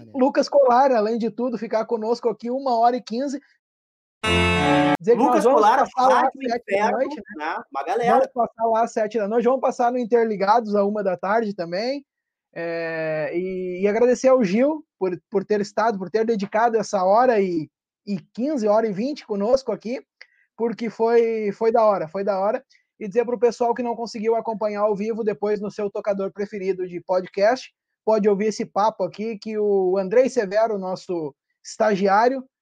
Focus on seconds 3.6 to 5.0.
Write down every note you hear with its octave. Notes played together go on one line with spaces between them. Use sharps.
F2 A3
D3 C#4